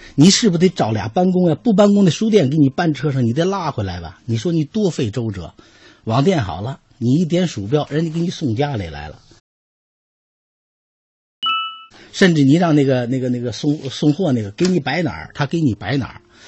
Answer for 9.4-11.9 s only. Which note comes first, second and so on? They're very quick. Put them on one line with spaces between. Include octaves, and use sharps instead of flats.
F#7 E6 E7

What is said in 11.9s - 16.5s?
甚至你让那个那个那个送送货那个给你摆哪儿，他给你摆哪儿。